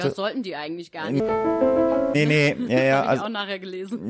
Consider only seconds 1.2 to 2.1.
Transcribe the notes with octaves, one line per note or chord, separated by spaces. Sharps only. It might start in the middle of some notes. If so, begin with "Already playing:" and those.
Already playing: A3
A4
E4
C4
E4
C#4